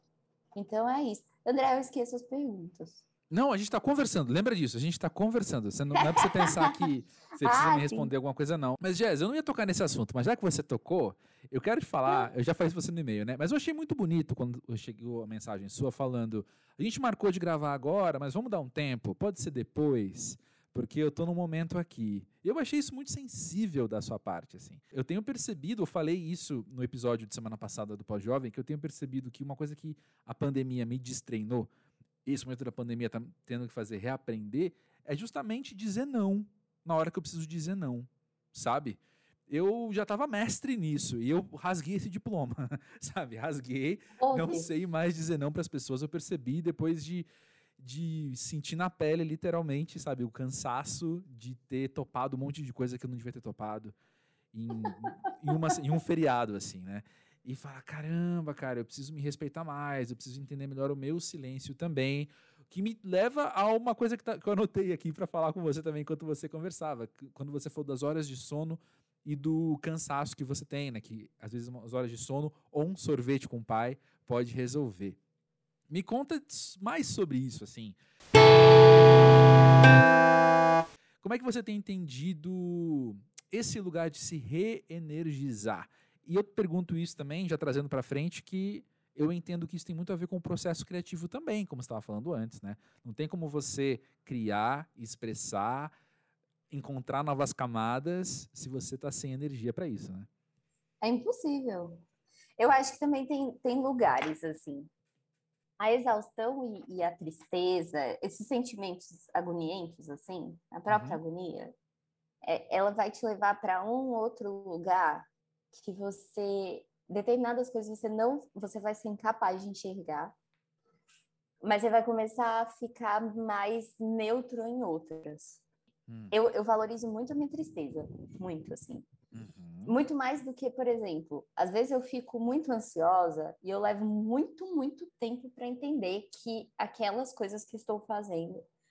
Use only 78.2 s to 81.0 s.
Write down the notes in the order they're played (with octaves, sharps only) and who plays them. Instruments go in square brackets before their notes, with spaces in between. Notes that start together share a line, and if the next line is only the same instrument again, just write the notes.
[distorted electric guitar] C3 F#4 [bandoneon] E3 [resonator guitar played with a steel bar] A4
[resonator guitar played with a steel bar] C4